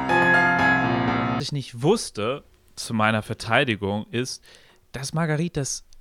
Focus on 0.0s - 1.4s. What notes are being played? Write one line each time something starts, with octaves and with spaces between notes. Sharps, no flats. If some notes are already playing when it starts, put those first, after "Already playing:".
Already playing: C2 A#5
F3 G#5 G#6
G#6
F3 F5 F6
C2 G#5 G#6
A#2
C2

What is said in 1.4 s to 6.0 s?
ich nicht wusste, zu meiner Verteidigung, ist, dass Margaritas